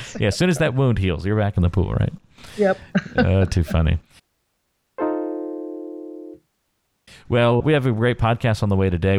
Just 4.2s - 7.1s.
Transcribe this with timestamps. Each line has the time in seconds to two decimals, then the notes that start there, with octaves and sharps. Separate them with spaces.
4.98 D#4 F4 A4 C5